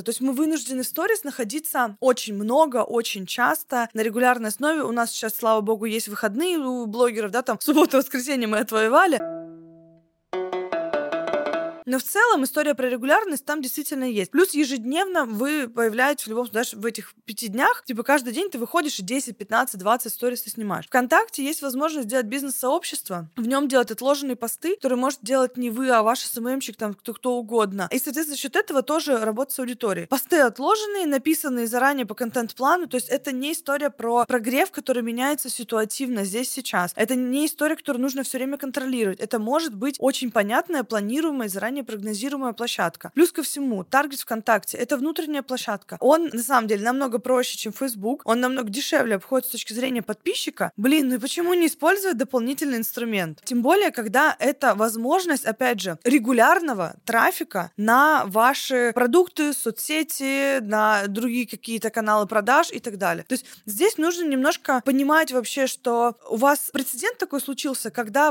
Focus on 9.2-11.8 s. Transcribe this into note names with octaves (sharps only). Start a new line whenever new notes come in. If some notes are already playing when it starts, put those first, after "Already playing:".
Already playing: E3
F#3
F#3
E3
D3
E3
E3
D3
D3
E3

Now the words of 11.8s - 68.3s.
Но в целом история про регулярность там действительно есть. Плюс ежедневно вы появляетесь в любом даже в этих пяти днях, типа каждый день ты выходишь и 10, 15, 20 сторис ты снимаешь. Вконтакте есть возможность сделать бизнес-сообщество, в нем делать отложенные посты, которые может делать не вы, а ваш СММщик, там кто, кто угодно. И, соответственно, за счет этого тоже работать с аудиторией. Посты отложенные, написанные заранее по контент-плану, то есть это не история про прогрев, который меня меняется ситуативно здесь сейчас. Это не история, которую нужно все время контролировать. Это может быть очень понятная, планируемая, заранее прогнозируемая площадка. Плюс ко всему, таргет ВКонтакте— это внутренняя площадка. Он, на самом деле, намного проще, чем Facebook. Он намного дешевле обходит с точки зрения подписчика. Блин, ну и почему не использовать дополнительный инструмент? Тем более, когда это возможность, опять же, регулярного трафика на ваши продукты, соцсети, на другие какие-то каналы продаж и так далее. То есть здесь нужно немножко понимать, понимать вообще, что у вас прецедент такой случился, когда